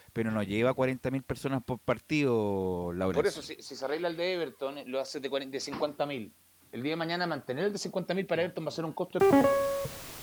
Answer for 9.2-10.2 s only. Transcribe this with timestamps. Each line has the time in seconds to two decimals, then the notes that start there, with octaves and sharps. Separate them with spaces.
9.21 G4
9.33 C#4
9.44 C#5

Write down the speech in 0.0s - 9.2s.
pero no lleva 40.000 personas por partido, Laura. Por eso, si, si se arregla el de Everton, lo hace de, 40 de 50.000. El día de mañana mantener el de 50.000 para Everton va a ser un costo